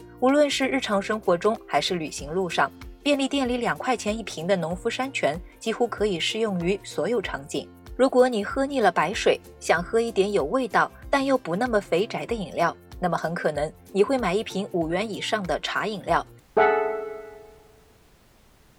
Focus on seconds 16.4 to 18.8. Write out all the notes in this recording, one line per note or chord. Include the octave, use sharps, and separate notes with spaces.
G#4 A4 E5 F#5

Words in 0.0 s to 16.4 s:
无论是日常生活中还是旅行路上，便利店里两块钱一瓶的农夫山泉几乎可以适用于所有场景。如果你喝腻了白水，想喝一点有味道但又不那么肥宅的饮料。那么很可能你会买一瓶五元以上的茶饮料，